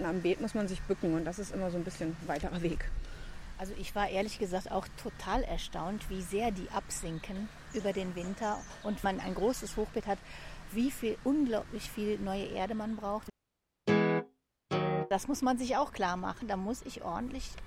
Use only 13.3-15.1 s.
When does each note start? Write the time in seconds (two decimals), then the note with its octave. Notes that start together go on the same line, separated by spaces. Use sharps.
13.87 E3 G#3 B3
14.71 D#2 D#3 F#3